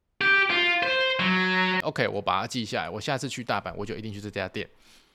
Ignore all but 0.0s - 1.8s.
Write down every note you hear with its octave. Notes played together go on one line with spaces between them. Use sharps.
G4
F4
C5
F#3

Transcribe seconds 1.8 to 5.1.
OK，我把它记下来，我下次去大阪我就一定去这家店。